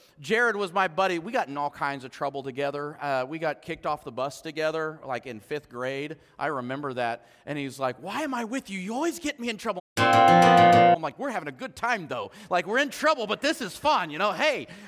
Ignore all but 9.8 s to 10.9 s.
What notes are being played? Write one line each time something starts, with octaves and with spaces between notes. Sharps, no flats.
A#2 C4
A#2
F3
A#3 B3
A#2
A#2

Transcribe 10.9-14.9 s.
I'm like, We're having a good time, though. Like, we're in trouble, but this is fun. You know, hey,